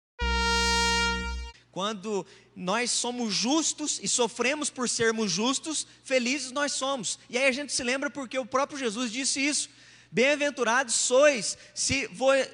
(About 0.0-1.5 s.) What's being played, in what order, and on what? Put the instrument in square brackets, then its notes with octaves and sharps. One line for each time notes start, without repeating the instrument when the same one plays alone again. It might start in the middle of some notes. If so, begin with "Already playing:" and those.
[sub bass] B1 [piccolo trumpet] A#4